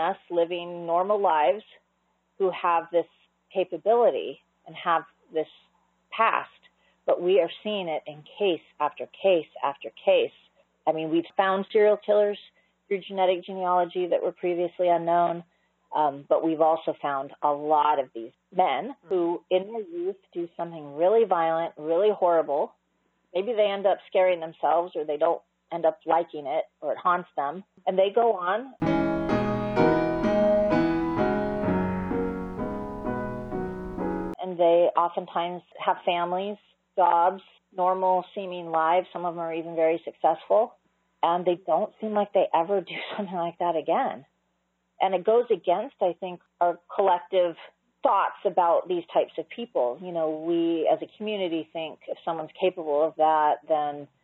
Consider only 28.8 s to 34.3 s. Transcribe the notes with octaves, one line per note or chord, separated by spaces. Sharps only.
E3 G#3 C#4
B2 G#3 D#4 G#4
E3 B3 D#4 F#4 A#4
A#2 G#3 D#4
E3 B3 E4 B4
C#3 G#3 D#4 F#4
F#2 C#3 F#3
F#3 A#3 C#4
C#3 G#3 B3 D#4
B2 G#3 B3 F#4 B4
D#3 F#3 B3 F#4
F#3 C#4 E4 G#4 B4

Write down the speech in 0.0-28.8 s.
us living normal lives who have this capability and have this past, but we are seeing it in case after case after case. I mean, we've found serial killers through genetic genealogy that were previously unknown, um, but we've also found a lot of these men who, in their youth, do something really violent, really horrible. Maybe they end up scaring themselves or they don't end up liking it or it haunts them. And they go on